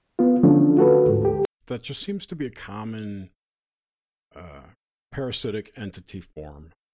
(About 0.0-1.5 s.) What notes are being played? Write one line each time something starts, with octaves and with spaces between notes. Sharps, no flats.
B3 F4
D3 F3 A3 C#4 D4
F4 F#4 A4 B4
D2 G#2
G4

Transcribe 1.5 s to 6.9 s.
That just seems to be a common uh, parasitic entity form.